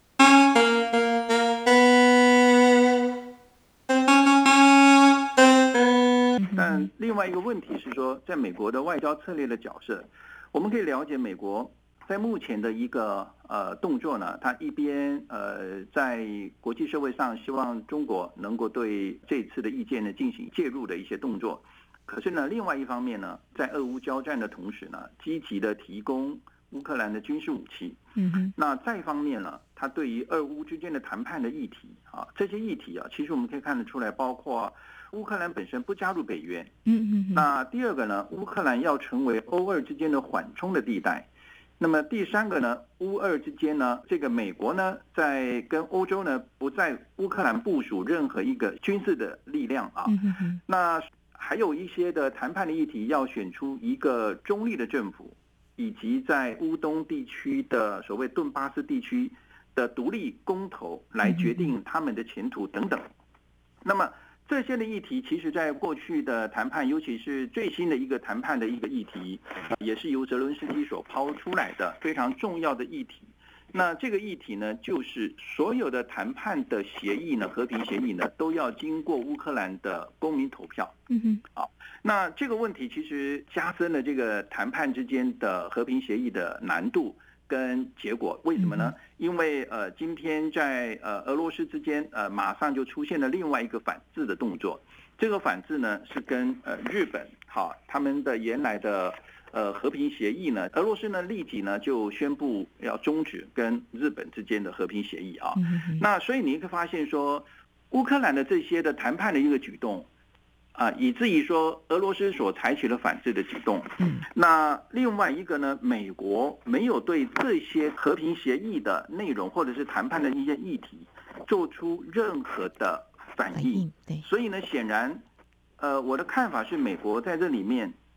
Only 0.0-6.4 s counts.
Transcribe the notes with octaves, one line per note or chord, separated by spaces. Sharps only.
C#4
A#3
A#3
A#3
B3
C4
C#4
C#4
C#4
C4
B3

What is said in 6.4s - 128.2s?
但另外一个问题是说，在美国的外交策略的角色，我们可以了解美国。在目前的一个呃动作呢，它一边呃在国际社会上希望中国能够对这次的意见呢进行介入的一些动作，可是呢，另外一方面呢，在俄乌交战的同时呢，积极的提供乌克兰的军事武器。嗯哼。那再一方面呢，他对于俄乌之间的谈判的议题啊，这些议题啊，其实我们可以看得出来，包括乌克兰本身不加入北约。嗯嗯。那第二个呢，乌克兰要成为欧二之间的缓冲的地带。那么第三个呢，乌二之间呢，这个美国呢，在跟欧洲呢，不在乌克兰部署任何一个军事的力量啊。嗯那还有一些的谈判的议题，要选出一个中立的政府，以及在乌东地区的所谓顿巴斯地区的独立公投来决定他们的前途等等。那么。这些的议题，其实在过去的谈判，尤其是最新的一个谈判的一个议题，也是由泽伦斯基所抛出来的非常重要的议题。那这个议题呢，就是所有的谈判的协议呢，和平协议呢，都要经过乌克兰的公民投票。嗯哼，好，那这个问题其实加深了这个谈判之间的和平协议的难度。跟结果为什么呢？因为呃，今天在呃俄罗斯之间呃，马上就出现了另外一个反制的动作。这个反制呢，是跟呃日本好他们的原来的呃和平协议呢，俄罗斯呢立即呢就宣布要终止跟日本之间的和平协议啊。那所以你会发现说，乌克兰的这些的谈判的一个举动，啊，以至于说俄罗斯所采取了反制的举动。嗯，那另外一个呢，美国没有对这些和平协议的内容或者是谈判的一些议题做出任何的反应。反应对，所以呢，显然，呃，我的看法是，美国在这里面